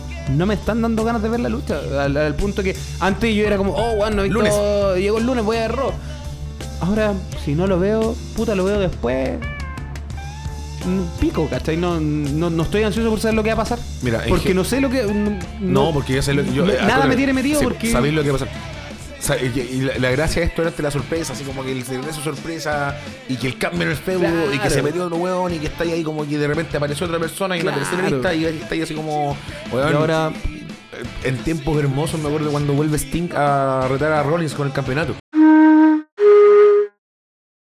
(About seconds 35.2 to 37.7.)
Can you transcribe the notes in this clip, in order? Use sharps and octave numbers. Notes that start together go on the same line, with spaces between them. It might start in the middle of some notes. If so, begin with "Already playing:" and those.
D#4
G#4